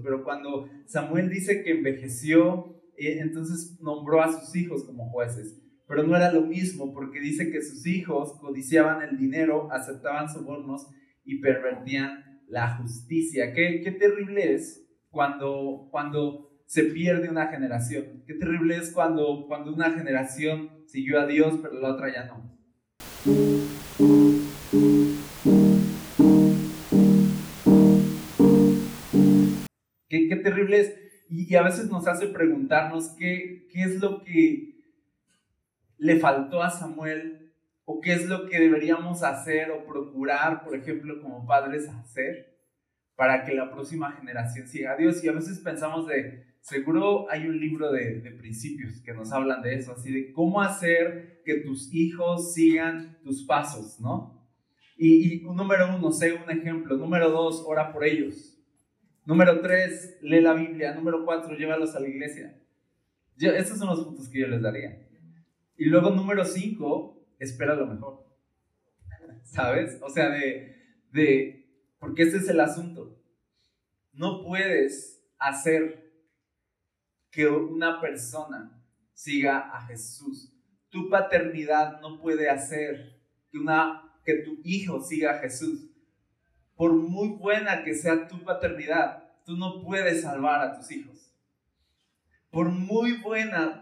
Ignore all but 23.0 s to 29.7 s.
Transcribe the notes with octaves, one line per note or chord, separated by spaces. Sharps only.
D3 G#3 D4
D3 G#3 D4
D3 G#3 D4
D#3 G3 A#3 D#4
D#3 G3 A#3 D#4
D#3 G3 A#3 D#4
D#3 G3 A#3 D#4
D3 G3 A#3
D3 G3 A#3